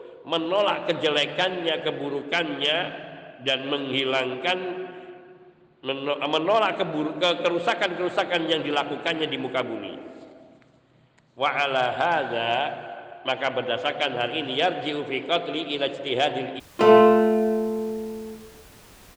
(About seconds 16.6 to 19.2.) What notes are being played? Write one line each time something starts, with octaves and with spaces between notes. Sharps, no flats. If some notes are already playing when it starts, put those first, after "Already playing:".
A3 F4